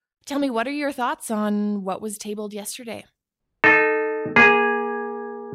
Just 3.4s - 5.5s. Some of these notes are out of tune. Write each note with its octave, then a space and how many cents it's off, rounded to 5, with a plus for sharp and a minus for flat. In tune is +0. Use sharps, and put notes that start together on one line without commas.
D#4 -15 A4 +0
A#3 +20 G#4 -10